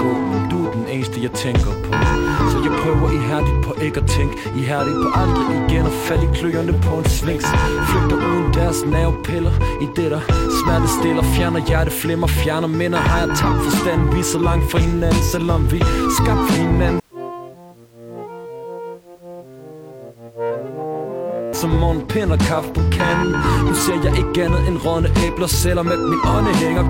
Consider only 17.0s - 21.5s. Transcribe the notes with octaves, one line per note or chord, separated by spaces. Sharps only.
C3 F4
C3
F3
A#2
A#2
F3
G#4
F3 A#4
C3
F3
F3
F3
F3
C3
D#3
C3
A#2
A#2
A#2
A#4
C3 C5
G#4
D#3
C4
C3 A#3
F3 G#3
A#2 G#3